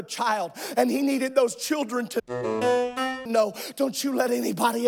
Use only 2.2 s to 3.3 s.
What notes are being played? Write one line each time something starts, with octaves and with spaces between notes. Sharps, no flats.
B2
A2
B3
C4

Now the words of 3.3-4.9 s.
know, don't you let anybody